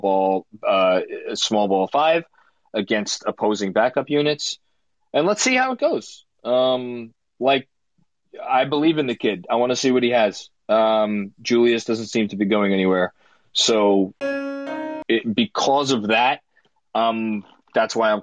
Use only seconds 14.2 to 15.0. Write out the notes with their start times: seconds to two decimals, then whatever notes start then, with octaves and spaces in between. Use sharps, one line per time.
14.21 C#4
14.67 D#4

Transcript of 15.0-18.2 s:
it, because of that, um, that's why I'm